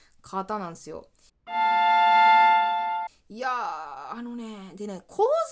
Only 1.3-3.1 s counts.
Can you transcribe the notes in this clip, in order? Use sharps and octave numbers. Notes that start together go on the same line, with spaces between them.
F5 A5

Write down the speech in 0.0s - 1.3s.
方なんですよ。